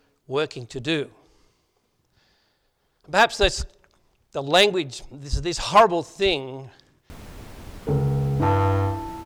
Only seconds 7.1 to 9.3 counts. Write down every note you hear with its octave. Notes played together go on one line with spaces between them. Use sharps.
C#2 A#4
G2 E4 A5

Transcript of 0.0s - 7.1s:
working to do. Perhaps this, the language, this, this horrible thing,